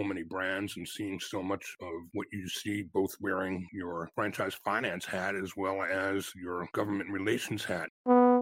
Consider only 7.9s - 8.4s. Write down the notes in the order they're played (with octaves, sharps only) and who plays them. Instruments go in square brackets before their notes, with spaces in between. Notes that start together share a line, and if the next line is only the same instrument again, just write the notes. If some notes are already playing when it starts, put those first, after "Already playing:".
[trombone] B3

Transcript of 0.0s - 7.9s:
many brands and seeing so much of what you see, both wearing your franchise finance hat as well as your government relations hat.